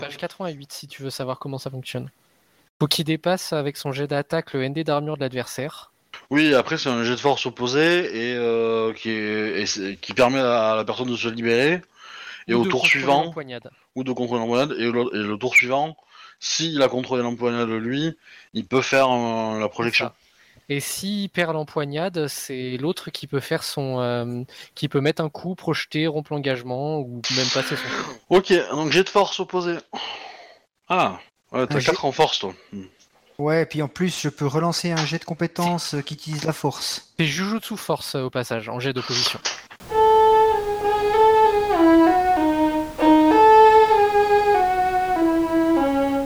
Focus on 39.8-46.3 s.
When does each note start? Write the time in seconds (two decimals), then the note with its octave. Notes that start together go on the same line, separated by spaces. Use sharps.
39.91 A4
40.52 G#4
40.83 G#4
41.13 A4
41.45 G#4
41.76 E4
42.07 F#4
42.37 D#4
42.99 D#4
43.31 A4
43.92 G#4
44.54 F#4
45.16 E4
45.47 E4
45.77 C#4